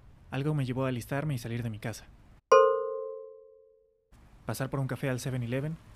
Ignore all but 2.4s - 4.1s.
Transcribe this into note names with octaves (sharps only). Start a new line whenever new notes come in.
A4 A#4 C5 C6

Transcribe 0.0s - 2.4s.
algo me llevó a alistarme y salir de mi casa,